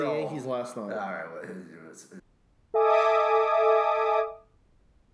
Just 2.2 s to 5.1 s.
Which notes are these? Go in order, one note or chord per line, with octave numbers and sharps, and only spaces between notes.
A4 D#5 E5 G#5 D6 D#6